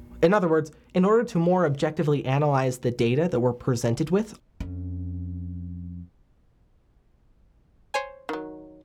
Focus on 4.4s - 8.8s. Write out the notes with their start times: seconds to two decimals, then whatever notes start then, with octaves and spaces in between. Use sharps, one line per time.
4.60 F2 C#4
7.94 C5 C#5 G#5
8.29 D#3 F#3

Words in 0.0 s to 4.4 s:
In other words, in order to more objectively analyze the data that we're presented with